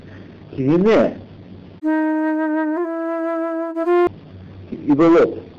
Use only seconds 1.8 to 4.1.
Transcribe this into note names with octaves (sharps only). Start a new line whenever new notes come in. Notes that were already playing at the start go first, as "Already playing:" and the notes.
D#4
F4
E4
E4
F4